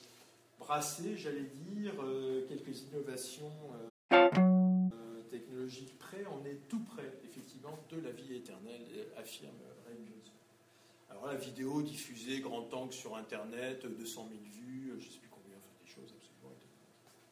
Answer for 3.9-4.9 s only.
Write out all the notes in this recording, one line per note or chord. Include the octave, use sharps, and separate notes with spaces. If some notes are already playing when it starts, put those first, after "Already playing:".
C4 F4 C5 C#5 F5 A5
D2 F#3